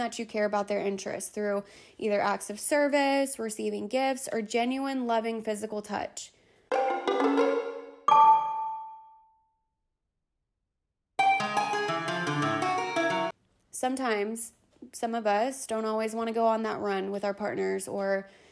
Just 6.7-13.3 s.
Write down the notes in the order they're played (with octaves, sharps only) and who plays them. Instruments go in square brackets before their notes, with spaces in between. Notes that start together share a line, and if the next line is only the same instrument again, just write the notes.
[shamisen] C5 C#5 G5
F4
G4 B4
C#4 A4
A#4 C5 C#5
[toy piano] A5 D6
[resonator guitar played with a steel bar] G5
G#3
G#5
G#4
E3
F3
D3
A2
F#4
A#4
E4
F#3